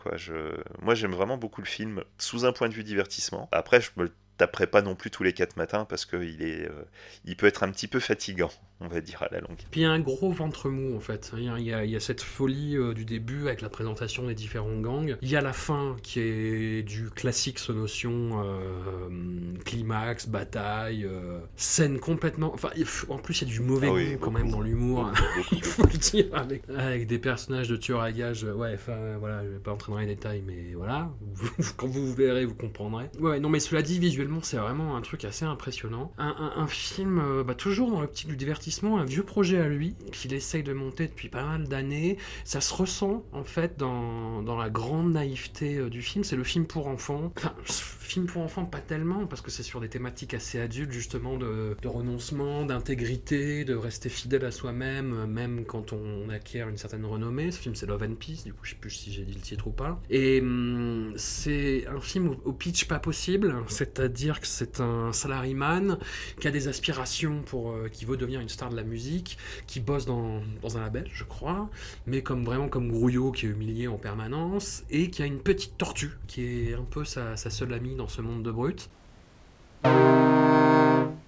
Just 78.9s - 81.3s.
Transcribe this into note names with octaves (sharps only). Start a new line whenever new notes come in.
C3 D#3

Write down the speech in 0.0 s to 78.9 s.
Quoi. Moi, j'aime vraiment beaucoup le film sous un point de vue divertissement. Après, je me taperai pas non plus tous les quatre matins parce qu'il est, euh, il peut être un petit peu fatigant, on va dire à la longue. Puis il y a un gros ventre mou en fait. Il y a, il y a, cette folie euh, du début avec la présentation des différents gangs. Il y a la fin qui est du classique ce notion euh, climax, bataille, scène complètement. Enfin, en plus il y a du mauvais ah goût quand même dans l'humour. il faut le dire avec, avec, des personnages de tueurs à gages. Ouais, enfin voilà, je vais pas entrer dans les détails, mais voilà, quand vous verrez, vous comprendrez. Ouais, non mais cela dit visuellement c'est vraiment un truc assez impressionnant. Un, film, euh, bah, toujours dans l'optique du divertissement, un vieux projet à lui, qu'il essaye de monter depuis pas mal d'années. Ça se ressent, en fait, dans, dans la grande naïveté euh, du film. C'est le film pour enfants. Enfin, film pour enfants, pas tellement, parce que c'est sur des thématiques assez adultes, justement, de, de renoncement, d'intégrité, de rester fidèle à soi-même, même quand on acquiert une certaine renommée. Ce film, c'est Love and Peace, du coup, je sais plus si j'ai dit le titre ou pas. Et hum, c'est un film au pitch pas possible, c'est-à-dire dire que c'est un salaryman qui a des aspirations pour, euh, qui veut devenir une star de la musique, qui bosse dans, dans, un label, je crois, mais comme vraiment comme Grouillot qui est humilié en permanence et qui a une petite tortue qui est un peu sa, sa seule amie dans ce monde de brut.